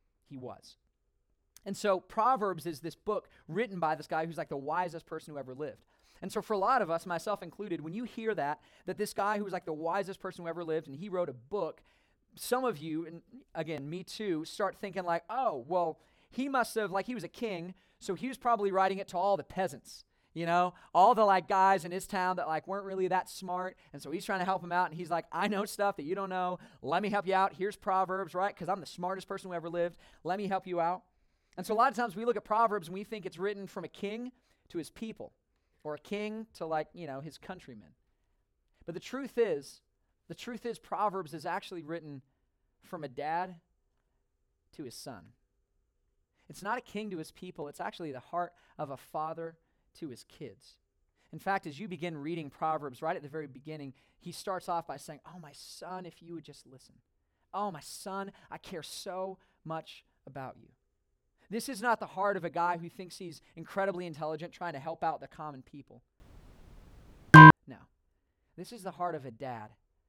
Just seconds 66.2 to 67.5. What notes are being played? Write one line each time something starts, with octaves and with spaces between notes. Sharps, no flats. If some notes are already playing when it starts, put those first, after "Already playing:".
D#3 B5 C6 G6